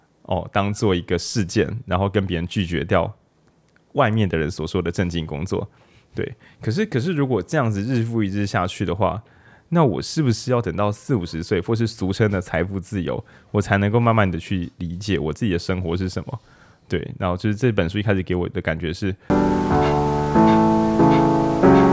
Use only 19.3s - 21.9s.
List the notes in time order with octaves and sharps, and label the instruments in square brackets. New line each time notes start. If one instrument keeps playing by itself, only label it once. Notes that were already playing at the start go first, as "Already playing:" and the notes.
Already playing: [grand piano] E2 B2 G3 D4 A4
D2 D3 A3
A2 E3 A3
C#3 E3 A3
C#2 C#3 F#3 C#4 G4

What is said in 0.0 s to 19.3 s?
哦当做一个事件，然后跟别人拒绝掉外面的人所说的正经工作。对，可是可是如果这样子日复一日下去的话，那我是不是要等到四五十岁，或是俗称的财富自由，我才能够慢慢的去理解我自己的生活是什么？对，然后就是这本书一开始给我的感觉是，